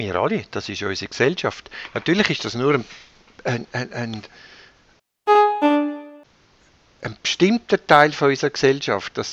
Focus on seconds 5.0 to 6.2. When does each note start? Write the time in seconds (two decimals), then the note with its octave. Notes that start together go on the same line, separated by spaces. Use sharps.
5.27 G#4
5.62 D4